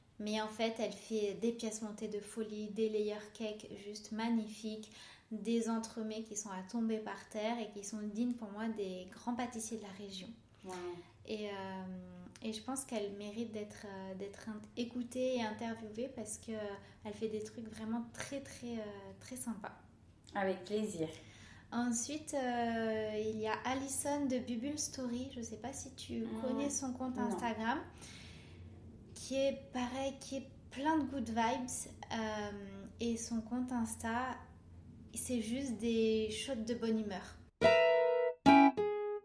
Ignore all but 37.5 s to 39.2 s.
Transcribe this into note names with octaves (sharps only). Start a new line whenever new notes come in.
A#4 B4 E5 A#5
C#4 E4 G5
G#4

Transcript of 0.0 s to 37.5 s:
Mais en fait, elle fait des pièces montées de folie, des layer cakes juste magnifiques, des entremets qui sont à tomber par terre et qui sont dignes pour moi des grands pâtissiers de la région. Wow. Et, euh, et je pense qu'elle mérite d'être euh, d'être écoutée et interviewée parce qu'elle fait des trucs vraiment très très euh, très sympas. Avec plaisir. Ensuite, euh, il y a Alison de Bubble Story. Je ne sais pas si tu connais son compte Non. Instagram. Qui est pareil, qui est plein de good vibes. euh, et son compte Insta, c'est juste des shots de bonne humeur.